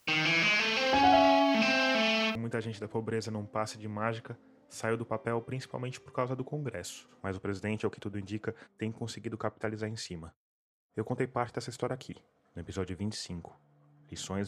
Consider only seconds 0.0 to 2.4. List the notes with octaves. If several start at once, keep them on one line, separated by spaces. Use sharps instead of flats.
D#3
E3
G#3
A3
C4
C#4 G#5
F#5
E5 G#5
A3
C4
A3